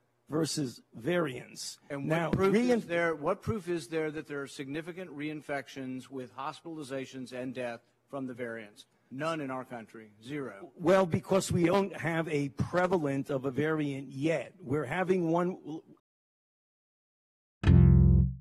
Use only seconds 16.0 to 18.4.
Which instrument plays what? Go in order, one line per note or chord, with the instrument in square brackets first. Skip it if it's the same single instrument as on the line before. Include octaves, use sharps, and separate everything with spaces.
[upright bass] C2 F2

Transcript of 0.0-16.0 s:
versus variants. And now, what proof is there? What proof is there that there are significant reinfections with hospitalizations and death from the variants? None in our country. Zero. Well, because we don't have a prevalent of a variant yet. We're having one.